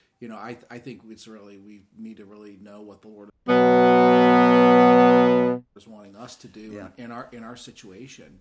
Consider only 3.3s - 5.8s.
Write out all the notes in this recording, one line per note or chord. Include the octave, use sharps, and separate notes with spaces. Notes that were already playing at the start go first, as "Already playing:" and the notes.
B2 F#3 B3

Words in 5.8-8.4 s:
is wanting us to do Yeah. in our in our situation.